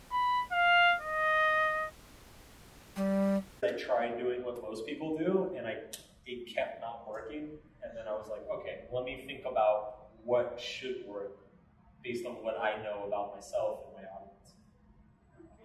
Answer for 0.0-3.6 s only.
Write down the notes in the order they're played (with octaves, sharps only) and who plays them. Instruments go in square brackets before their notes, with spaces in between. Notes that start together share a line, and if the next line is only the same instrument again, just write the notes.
[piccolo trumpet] B5
F5
D#5
[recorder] G3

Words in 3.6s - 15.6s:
I tried doing what most people do, and I it kept not working. And then I was like, okay, let me think about what should work based on what I know about myself and my audience.